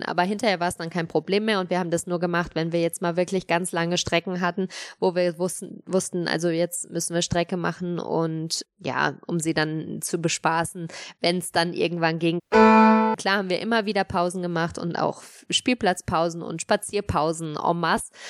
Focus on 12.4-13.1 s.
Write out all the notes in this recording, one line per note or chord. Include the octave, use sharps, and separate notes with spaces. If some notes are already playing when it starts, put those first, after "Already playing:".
A3 A4 B4